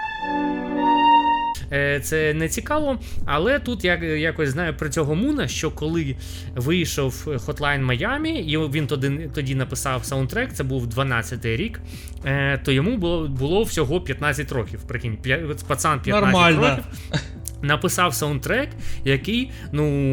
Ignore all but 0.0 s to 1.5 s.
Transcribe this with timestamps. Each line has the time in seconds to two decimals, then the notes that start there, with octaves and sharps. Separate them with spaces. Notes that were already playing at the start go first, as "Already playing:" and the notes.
Already playing: A5
0.19 F#3 B3 D4
0.80 A#5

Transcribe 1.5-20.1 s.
е, це не цікаво. Але тут я якось знаю про цього Муна, що коли вийшов Hotline Miami, і він тоді, тоді написав саундтрек, це був 12-й рік, то йому було, було всього 15 років. Прикинь, пацан 15 Нормально. років. Написав саундтрек, який ну